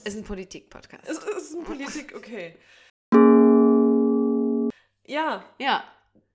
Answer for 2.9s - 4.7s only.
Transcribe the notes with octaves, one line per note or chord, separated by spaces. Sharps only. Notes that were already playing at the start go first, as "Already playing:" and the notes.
A#3 C#4 G#4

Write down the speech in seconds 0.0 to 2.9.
Ist ein Politik-Podcast. Es ist ein Politik, okay.